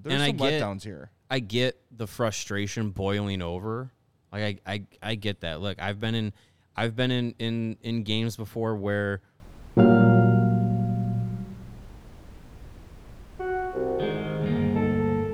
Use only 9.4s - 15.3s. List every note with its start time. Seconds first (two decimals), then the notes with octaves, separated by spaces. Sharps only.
9.77 A#2 F#3 G3 F5 F6
13.40 F#4
13.74 C2
14.00 G#2 D#3 G#3
14.41 D2 G2 A#3
14.76 A4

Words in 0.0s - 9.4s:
There's And I some get- letdowns here. I get the frustration boiling over. Like I, I, I get that. Look, I've been in, I've been in in in games before where